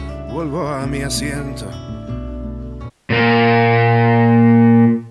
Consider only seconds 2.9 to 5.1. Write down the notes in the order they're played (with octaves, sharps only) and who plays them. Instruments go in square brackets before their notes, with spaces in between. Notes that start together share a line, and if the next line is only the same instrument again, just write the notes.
[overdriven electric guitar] A#2 A#3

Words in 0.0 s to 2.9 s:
vuelvo a mi asiento.